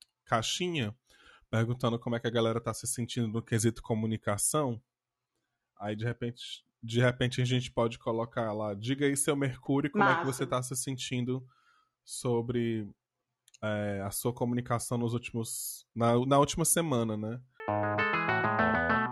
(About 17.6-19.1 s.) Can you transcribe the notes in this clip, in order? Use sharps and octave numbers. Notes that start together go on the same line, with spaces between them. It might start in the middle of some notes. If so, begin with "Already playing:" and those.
Already playing: A4
G#2
G#3
G#3 A4
E3 G#4
A2 F#4
A2 G#3
E2 A3
E2 B3
B2 A3